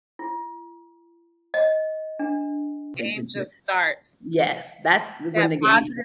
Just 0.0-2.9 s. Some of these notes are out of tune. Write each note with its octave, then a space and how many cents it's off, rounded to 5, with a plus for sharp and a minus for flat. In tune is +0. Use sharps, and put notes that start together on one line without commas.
E4 +45
D#5 +15
D4 -5